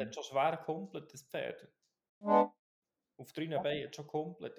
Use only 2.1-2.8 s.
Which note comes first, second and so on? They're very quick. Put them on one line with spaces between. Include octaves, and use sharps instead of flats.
G#3 D4 B3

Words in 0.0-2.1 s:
hat schon schwer komplett, das Pferd.